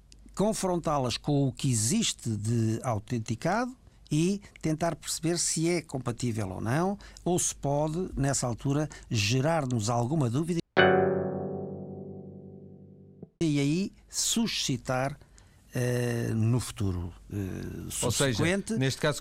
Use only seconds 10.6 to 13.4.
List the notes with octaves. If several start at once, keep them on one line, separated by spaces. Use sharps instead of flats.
G1 F#2 F#3 G3 F#5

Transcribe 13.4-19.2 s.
e aí suscitar Uh, no futuro uh, Ou seja, neste caso